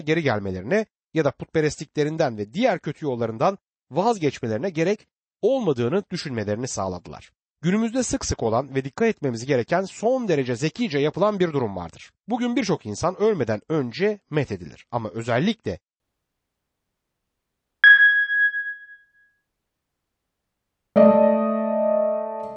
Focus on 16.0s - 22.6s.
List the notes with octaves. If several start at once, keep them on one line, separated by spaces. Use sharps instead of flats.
G#6
A3 D5 D#5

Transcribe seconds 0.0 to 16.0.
geri gelmelerine ya da putperestliklerinden ve diğer kötü yollarından vazgeçmelerine gerek olmadığını düşünmelerini sağladılar. Günümüzde sık sık olan ve dikkat etmemiz gereken son derece zekice yapılan bir durum vardır. Bugün birçok insan ölmeden önce met edilir ama özellikle